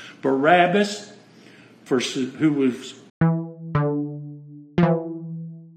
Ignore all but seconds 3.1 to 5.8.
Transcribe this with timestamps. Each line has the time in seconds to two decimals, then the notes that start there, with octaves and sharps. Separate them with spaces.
3.21 E3
3.75 D3
4.78 F3
4.83 E3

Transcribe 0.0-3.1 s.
Barabbas, for, who was